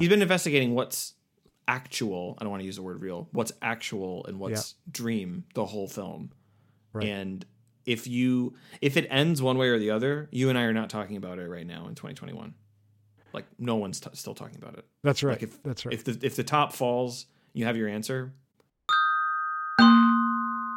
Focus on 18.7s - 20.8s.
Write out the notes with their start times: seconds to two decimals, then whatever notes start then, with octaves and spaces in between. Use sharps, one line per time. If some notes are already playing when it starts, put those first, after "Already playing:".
18.89 D#6 F6 G6
19.79 A#3 C6 D#6 F#6